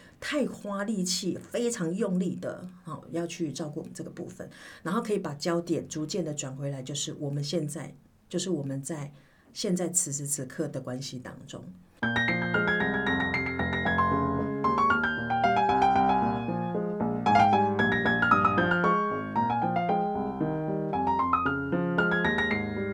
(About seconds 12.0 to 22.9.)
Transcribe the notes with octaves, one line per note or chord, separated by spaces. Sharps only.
A#2 G6
A#6
F3 C7
G6
G#3 F6
G#6
C2 A#6
G#6
F2 A#6
A#6
C3 C7
C7
F1 A#6
A#6
F1 G#6
C6
C#3
G#3
D#2 C6
C#6
D#2 F6
G6
A#2
G5
G3 F5
G#5
C2 G#5
G5
C2 G5
G#5
A#2
F3
G#3
A#1
G#2 G#5
F5
G5
G3 G#5
A#1 G#6
A#6
A#1 G#6
F6
G2 D#6
D#6
F3 G6
F6
G#3 C#6
G#1
A#2 A#5
G#5
F3 G5
F5
G#3 G5
C2
D#3
G3
F2 G#5
A#5
F2 C6
D#6
C#3 F6
F3
G#3 F6
G#6
D#2 A#6
A#6
G#2 C7
G3